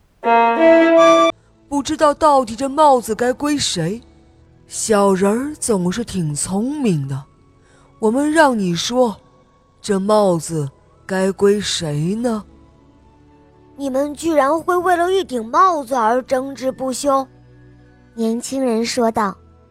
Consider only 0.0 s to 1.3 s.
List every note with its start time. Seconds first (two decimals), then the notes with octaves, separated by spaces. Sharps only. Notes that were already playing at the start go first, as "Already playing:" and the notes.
0.22 A#3
0.57 E4
0.97 D6